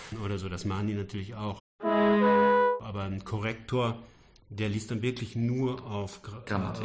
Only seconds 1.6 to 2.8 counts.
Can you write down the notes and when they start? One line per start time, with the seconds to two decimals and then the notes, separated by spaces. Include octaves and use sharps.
1.84 G#3 E4
2.21 B4